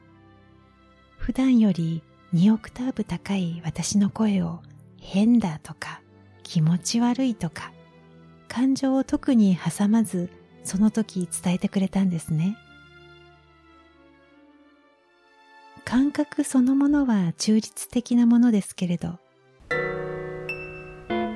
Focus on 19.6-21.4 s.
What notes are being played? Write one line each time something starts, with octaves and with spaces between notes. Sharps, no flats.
D#3 F#3 B4 A6 B6
E7
A3 F4 B4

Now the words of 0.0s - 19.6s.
普段より2オクターブ高い私の声を 変だとか気持ち悪いとか感情を特に挟まずその時伝えてくれたんですね。感覚そのものは中立的なものですけれど、